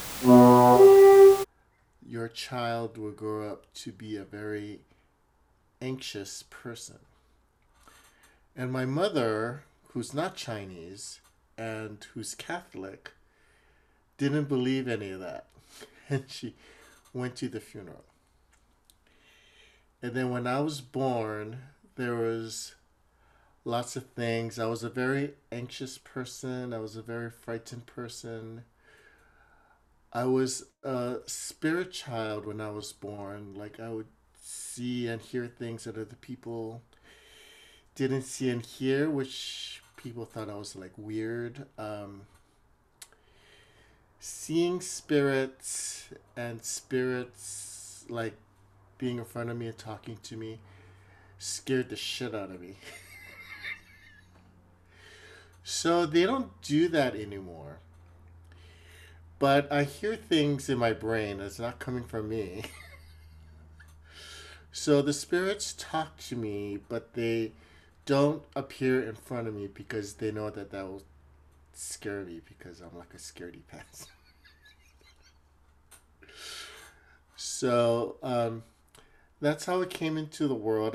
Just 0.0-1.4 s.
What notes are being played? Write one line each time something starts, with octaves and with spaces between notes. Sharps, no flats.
B2
G4